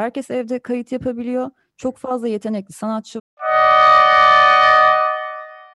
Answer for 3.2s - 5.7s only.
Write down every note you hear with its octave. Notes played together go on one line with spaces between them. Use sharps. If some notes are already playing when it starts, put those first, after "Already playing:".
D5 D#5 F#5 D6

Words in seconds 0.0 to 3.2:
herkes evde kayıt yapabiliyor. Çok fazla yetenekli sanatçı